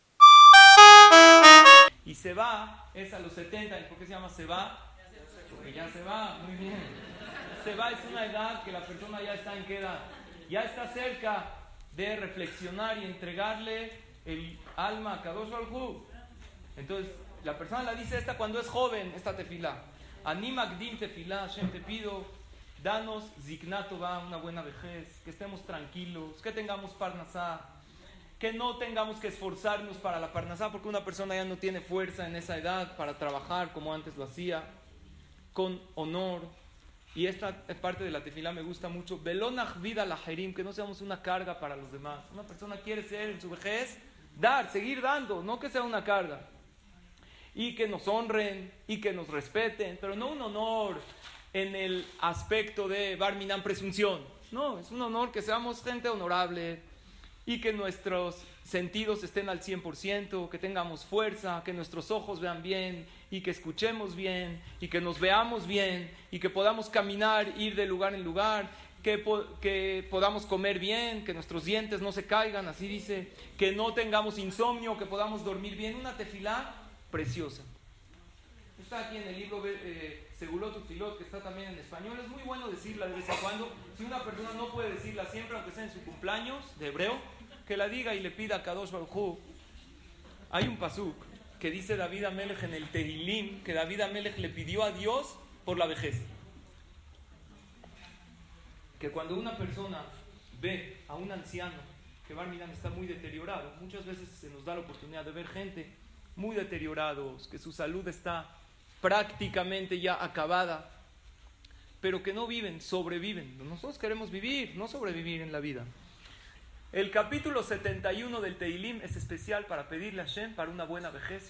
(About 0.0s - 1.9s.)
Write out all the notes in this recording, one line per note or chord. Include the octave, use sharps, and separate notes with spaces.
D6
G5
G#4
E4
D#4
C#5